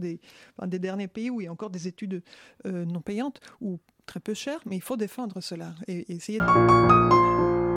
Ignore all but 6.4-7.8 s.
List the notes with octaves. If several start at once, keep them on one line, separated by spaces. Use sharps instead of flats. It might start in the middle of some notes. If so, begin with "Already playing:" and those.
Already playing: A#1 F6
C#6
A#2
C#6
A#1
D#6
F3 C6
F3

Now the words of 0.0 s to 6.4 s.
des, des derniers pays où il y a encore des études euh, non payantes ou très peu chères, mais il faut défendre cela et, essayer